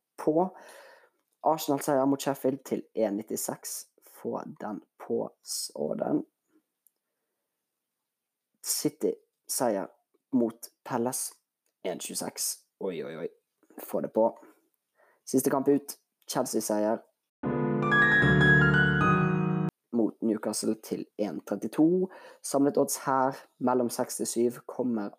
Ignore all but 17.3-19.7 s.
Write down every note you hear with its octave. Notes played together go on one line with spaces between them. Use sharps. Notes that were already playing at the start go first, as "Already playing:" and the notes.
D3 F3 G#3 B3 D4
D6
G#6
A#6
G#6
D2 D3 F#3 A#3 G#6
G#6
F6
F#6
G#2 D#3 F#3 D#6